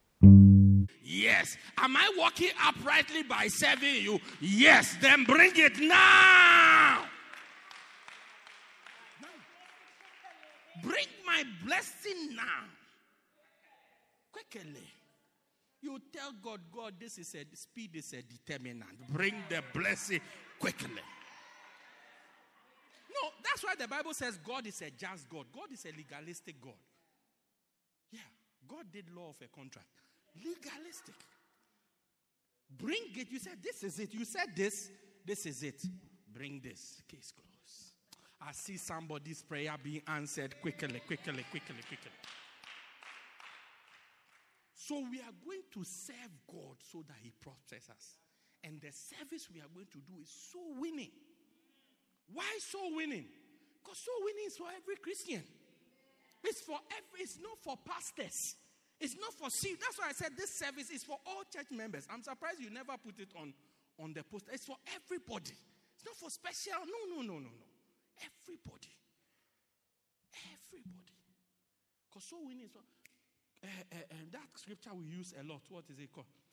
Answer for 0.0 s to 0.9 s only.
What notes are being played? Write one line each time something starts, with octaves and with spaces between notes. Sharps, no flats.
G2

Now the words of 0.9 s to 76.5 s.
Yes. Am I walking uprightly by serving you? Yes. Then bring it now. Bring my blessing now. Quickly. You tell God, God, this is a speed is a determinant. Bring the blessing quickly. No, that's why the Bible says God is a just God. God is a legalistic God. Yeah, God did law of a contract. Legalistic. Bring it. You said this is it. You said this. This is it. Bring this. Case closed. I see somebody's prayer being answered quickly, quickly, quickly, quickly. So we are going to serve God so that He prospers us. And the service we are going to do is soul winning. Why soul winning? Because soul winning is for every Christian. It's for every, it's not for pastors. It's not for see. That's why I said this service is for all church members. I'm surprised you never put it on, on the poster. It's for everybody. It's not for special. No, no, no, no, no. Everybody. Everybody. Because soul winning is. Uh, uh, uh, that scripture we use a lot. What is it called?